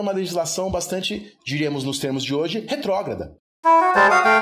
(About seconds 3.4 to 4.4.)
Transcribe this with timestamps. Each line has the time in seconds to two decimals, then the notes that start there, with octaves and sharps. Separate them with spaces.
3.65 E4
3.81 F#4
3.95 G3 G#3 C5 A5
4.11 F#4 F5 D#6
4.24 A3 F5 G5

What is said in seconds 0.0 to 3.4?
uma legislação bastante, diríamos nos termos de hoje, retrógrada.